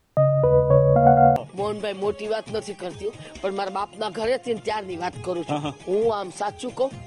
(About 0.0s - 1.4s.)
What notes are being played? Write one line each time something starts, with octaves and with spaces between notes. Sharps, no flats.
C#3 D#5
D#2 B4
C#3 C#5
A#3 F5
F#5
F5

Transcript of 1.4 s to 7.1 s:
મોહનભાઈ મોટી વાત નથી કરતી પણ મારા બાપના ઘરે થી ત્યારની વાત કરું છું. હું આમ સાચું કહું